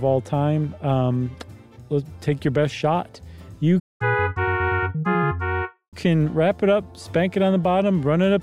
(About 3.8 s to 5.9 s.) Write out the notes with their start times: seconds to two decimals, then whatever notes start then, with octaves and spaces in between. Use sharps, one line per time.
4.01 A#2 G#4 B4
4.19 F#2
4.36 F#2 F#4 A#4
4.47 F#2
4.60 F2
4.71 F#2
4.82 F#2
4.94 D#3
5.05 F#3 F4 G#4
5.15 F3
5.23 D3
5.31 F2
5.40 F#4 A#4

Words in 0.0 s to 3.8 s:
all time, um, take your best shot. You